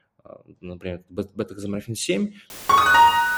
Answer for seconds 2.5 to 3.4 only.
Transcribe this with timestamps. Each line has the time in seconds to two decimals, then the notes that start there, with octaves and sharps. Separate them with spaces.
2.69 C#6
2.78 D#6
2.86 F#6
2.94 A#5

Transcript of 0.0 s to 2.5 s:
э, например, бета-газоморфин 7,